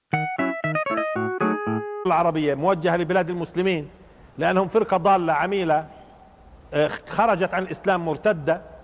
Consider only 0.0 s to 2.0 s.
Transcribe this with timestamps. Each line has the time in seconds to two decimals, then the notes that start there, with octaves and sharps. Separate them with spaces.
0.13 D#3 F#5
0.38 F#3 C#4 E4 E5
0.64 D#3 E5
0.75 D#5
0.86 A3 E4 C#5
0.97 D#5
1.15 A2 F#4
1.41 F#3 A3 D#4 G#4
1.67 A2